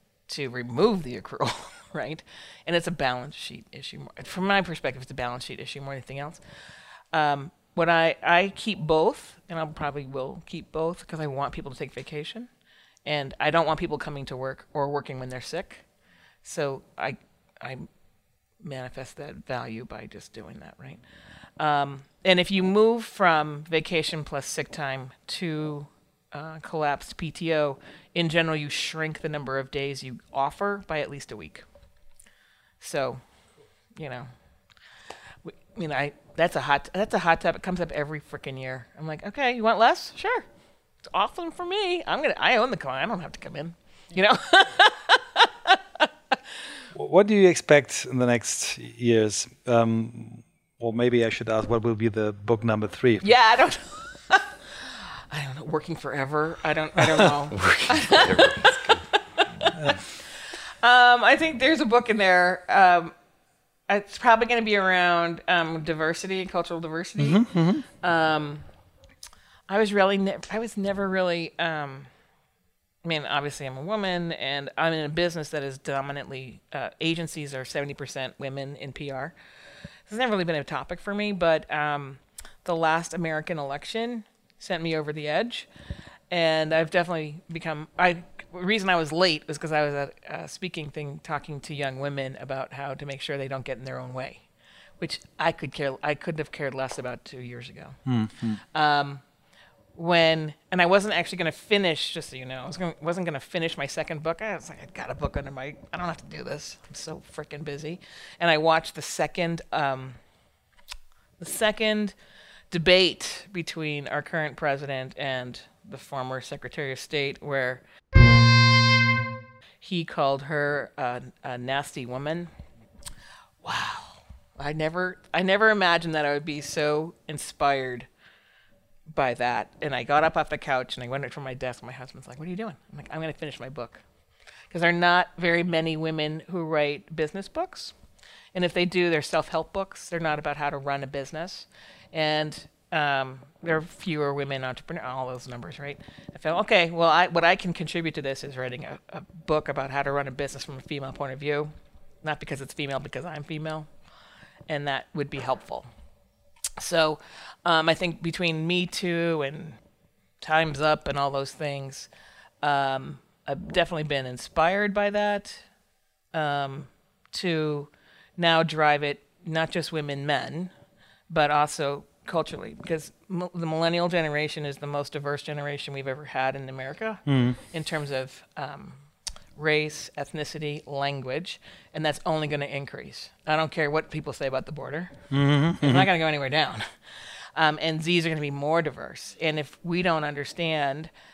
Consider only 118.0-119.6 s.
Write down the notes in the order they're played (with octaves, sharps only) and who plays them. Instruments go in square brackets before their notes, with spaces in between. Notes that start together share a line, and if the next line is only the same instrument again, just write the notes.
[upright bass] A#2 [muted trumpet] C5